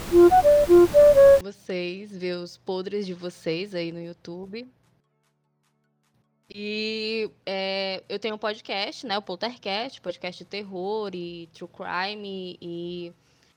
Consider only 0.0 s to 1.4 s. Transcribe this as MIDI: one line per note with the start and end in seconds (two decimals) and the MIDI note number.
0.12 0.27 65
0.31 0.40 78
0.44 0.64 74
0.68 0.84 65
0.94 1.15 74
1.15 1.35 73